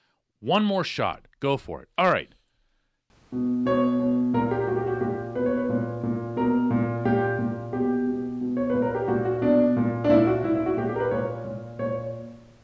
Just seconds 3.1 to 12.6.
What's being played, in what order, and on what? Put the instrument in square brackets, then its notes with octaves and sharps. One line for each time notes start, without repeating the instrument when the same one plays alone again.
[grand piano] B2
B2 C#5
B2
A#2 A#4
G4
A#2 F#4
G4
F#4
A#2 G4
B2 B4
C#5
B4
A#2
A#2
B2 A#4
A#2
A#2 G4
A#2
B2 G4
B2
B2
C#5
A#2 B4
A#4
G4
A#2 F#4
F#4
B2 D4
A#2
D4
A#2 E4
F#4
A#2 E4
E4
F#4
A#2 G4
G4
A#4
B4
A#2 C#5
A#2
A#2 C#5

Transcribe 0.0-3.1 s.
One more shot. Go for it. All right.